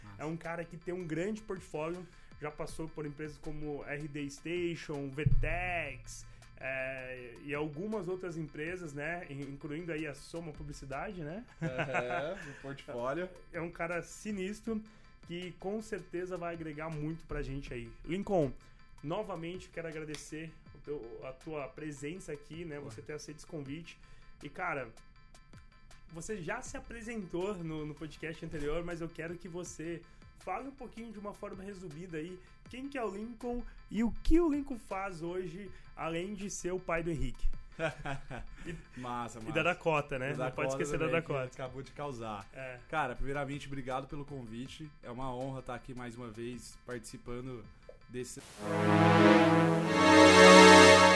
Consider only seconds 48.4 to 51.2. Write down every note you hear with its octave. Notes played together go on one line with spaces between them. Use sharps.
G#2 E3
F#2 D#4 A4 C#5 A#6 C7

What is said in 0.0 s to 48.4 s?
É um cara que tem um grande portfólio, já passou por empresas como RD Station, Vtex. é, e algumas outras empresas, né? Incluindo aí a Soma Publicidade, né? É, o portfólio. é um cara sinistro que com certeza vai agregar muito pra gente aí. Lincoln, novamente quero agradecer teu- a tua presença aqui, né? Você ter aceito esse convite. E, cara, você já se apresentou no, no podcast anterior, mas eu quero que você fale um pouquinho de uma forma resumida aí quem que é o Lincoln e o que o Lincoln faz hoje, além de ser o pai do Henrique. massa, massa. E da Dakota, né? Da Não pode esquecer da Dakota. Acabou de causar. É. Cara, primeiramente, obrigado pelo convite. É uma honra estar aqui mais uma vez participando desse.